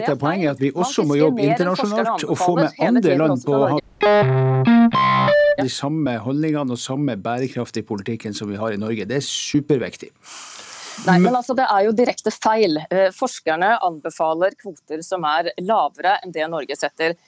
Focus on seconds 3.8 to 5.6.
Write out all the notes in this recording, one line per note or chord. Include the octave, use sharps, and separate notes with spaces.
G#4 D#5
C3
A#3
C2 C6
D5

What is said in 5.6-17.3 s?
de samme holdningene og samme bærekraftige politikken som vi har i Norge. Det er superviktig. Nei, men altså Det er jo direkte feil. Eh, forskerne anbefaler kvoter som er lavere enn det Norge setter.